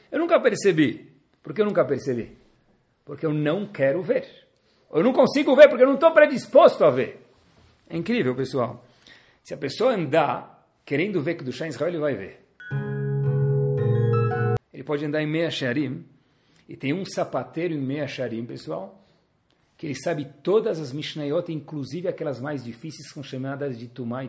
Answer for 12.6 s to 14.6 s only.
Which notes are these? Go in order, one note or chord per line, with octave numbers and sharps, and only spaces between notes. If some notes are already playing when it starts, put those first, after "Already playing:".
Already playing: F#6 G#6 A#6
C#3 G#3
B2 G#3
A#2 G#3 A#6
G#6
E6
A#2 G#3 F#5